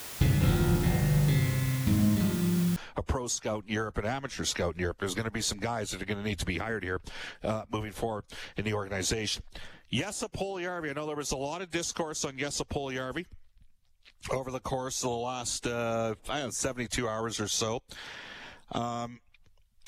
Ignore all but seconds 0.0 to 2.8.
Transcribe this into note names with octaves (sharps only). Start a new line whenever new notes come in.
G1 G2 C3
E1 D2 E3 F3
G1 B2
C3
G#2
F3 G3